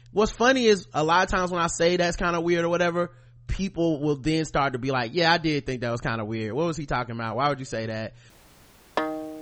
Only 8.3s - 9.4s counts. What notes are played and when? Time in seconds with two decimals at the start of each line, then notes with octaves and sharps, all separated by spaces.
8.97 D#3